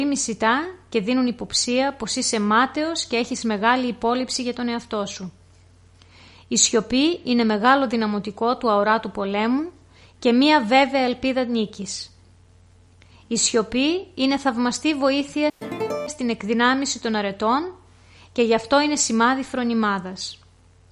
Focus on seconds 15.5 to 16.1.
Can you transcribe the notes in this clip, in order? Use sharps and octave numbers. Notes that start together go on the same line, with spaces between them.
F2 F3 A3 D4
F4
A4
D5